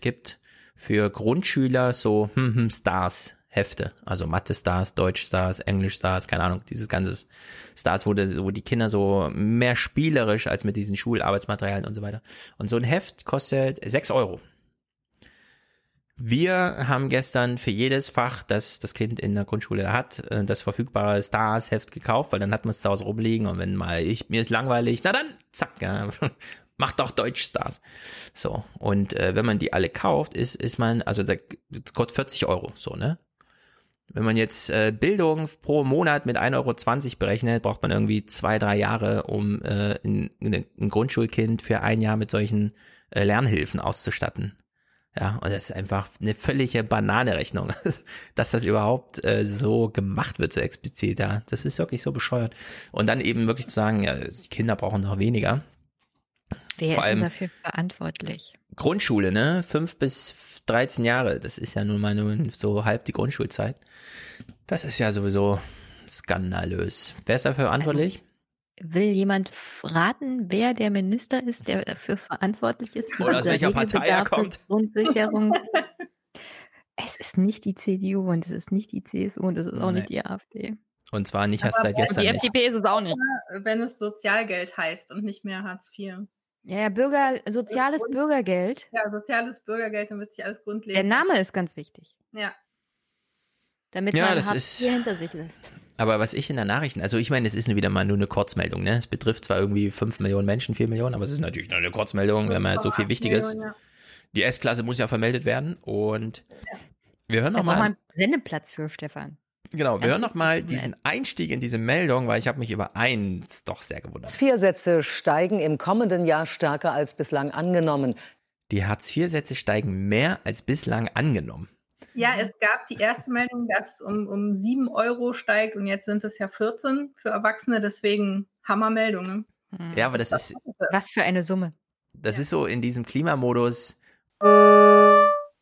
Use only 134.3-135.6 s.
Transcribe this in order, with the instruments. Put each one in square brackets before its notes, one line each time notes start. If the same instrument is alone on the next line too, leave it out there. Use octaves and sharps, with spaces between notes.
[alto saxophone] G#3 [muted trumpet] D5